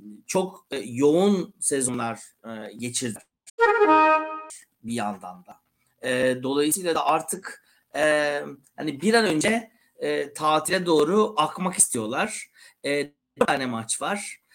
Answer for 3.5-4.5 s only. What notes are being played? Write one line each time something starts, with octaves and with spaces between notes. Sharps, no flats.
A#4
G#4
A#4
G#4
D#4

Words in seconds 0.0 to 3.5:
çok e, yoğun sezonlar e, geçirdi